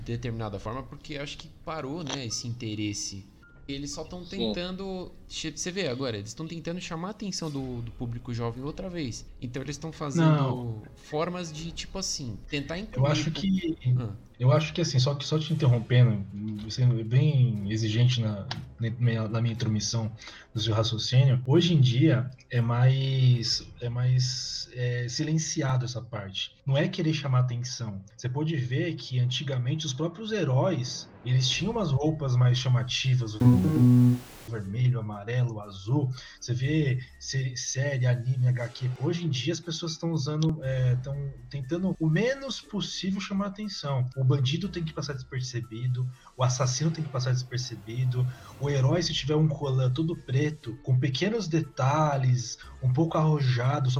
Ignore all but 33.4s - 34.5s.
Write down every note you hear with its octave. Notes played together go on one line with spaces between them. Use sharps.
B2
F#2
D#3
B2